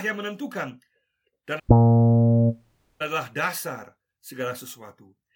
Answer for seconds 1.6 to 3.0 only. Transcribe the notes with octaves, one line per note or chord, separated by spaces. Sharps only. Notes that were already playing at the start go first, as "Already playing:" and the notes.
A#2